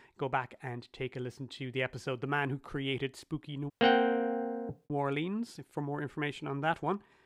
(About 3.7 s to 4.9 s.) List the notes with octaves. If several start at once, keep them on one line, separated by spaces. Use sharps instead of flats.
A#3 C4 F#5 G5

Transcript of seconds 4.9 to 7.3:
Orleans for more information on that one.